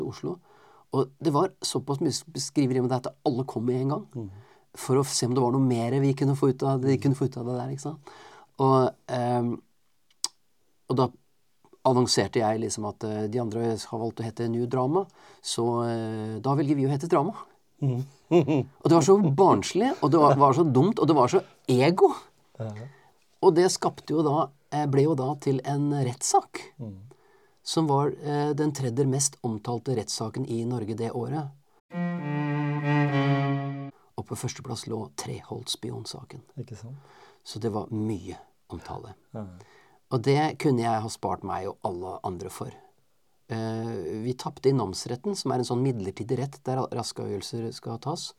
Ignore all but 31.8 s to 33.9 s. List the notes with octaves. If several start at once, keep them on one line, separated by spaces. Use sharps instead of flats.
F3
D3
D3
C#3